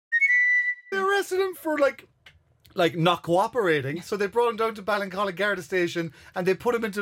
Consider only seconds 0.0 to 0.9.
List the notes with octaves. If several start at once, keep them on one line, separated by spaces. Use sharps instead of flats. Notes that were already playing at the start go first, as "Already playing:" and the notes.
A#6
C#7
B6